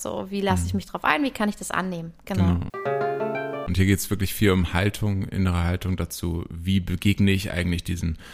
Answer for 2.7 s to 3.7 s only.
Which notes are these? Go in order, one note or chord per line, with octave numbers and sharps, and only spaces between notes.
G4
C#3
F4
A3
G5
D5